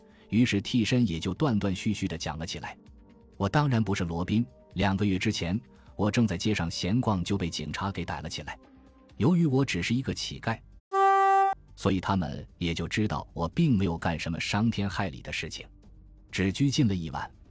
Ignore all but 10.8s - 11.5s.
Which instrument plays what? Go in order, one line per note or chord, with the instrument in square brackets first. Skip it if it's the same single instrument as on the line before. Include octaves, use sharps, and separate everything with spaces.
[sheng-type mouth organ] G4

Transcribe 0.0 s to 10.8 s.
于是替身也就断断续续地讲了起来。我当然不是罗宾，两个月之前，我正在街上闲逛，就被警察给逮了起来。由于我只是一个乞丐，